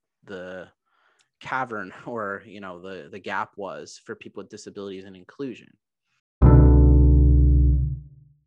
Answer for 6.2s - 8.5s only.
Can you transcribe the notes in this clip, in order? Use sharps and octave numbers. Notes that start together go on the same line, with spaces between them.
C2 B2 D3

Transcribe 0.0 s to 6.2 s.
the cavern or you know the the gap was for people with disabilities and inclusion.